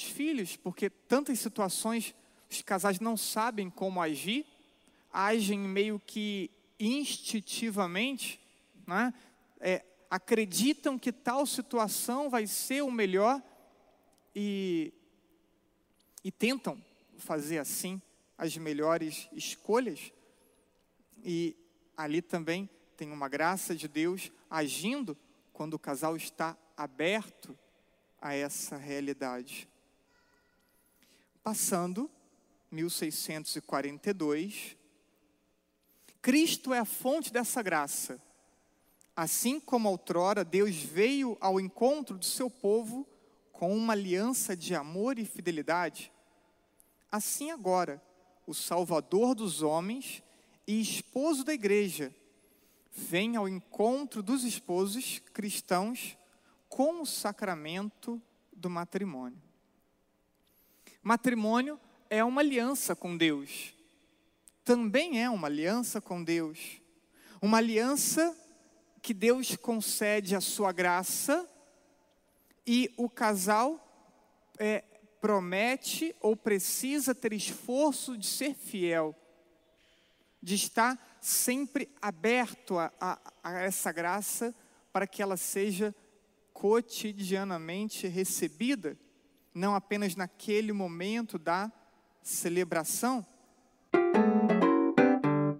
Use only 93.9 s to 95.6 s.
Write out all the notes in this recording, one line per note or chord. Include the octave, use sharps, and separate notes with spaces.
F4 G4
G#3 A3 B3 G#4 A4
F#3 A3 G#4 E5
C#4 E4 F#4 A#4 C6
B3 C4 D4 G4 B4 C5
D3 G3